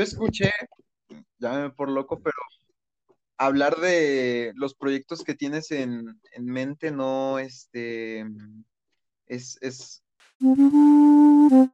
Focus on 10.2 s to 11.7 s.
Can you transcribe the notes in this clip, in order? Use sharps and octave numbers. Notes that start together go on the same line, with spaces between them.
C4
C#4
D4
C4